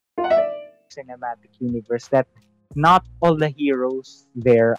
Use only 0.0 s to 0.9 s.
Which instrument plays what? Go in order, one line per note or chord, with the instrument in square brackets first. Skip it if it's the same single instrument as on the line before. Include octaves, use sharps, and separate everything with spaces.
[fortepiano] F4
F#5
E5
D5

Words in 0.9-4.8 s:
Cinematic Universe that not all the heroes there